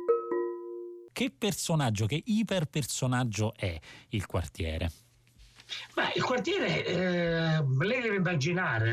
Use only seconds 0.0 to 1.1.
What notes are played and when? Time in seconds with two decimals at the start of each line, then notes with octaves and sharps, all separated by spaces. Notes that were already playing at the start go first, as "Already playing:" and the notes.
Already playing: F4
0.09 A#4
0.31 F4